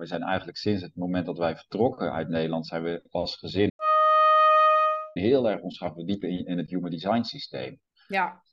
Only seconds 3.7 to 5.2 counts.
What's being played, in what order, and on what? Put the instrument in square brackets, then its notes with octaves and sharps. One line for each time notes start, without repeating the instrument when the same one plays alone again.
[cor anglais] D#5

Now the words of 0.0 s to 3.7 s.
We zijn eigenlijk sinds het moment dat wij vertrokken uit Nederland, zijn we als gezin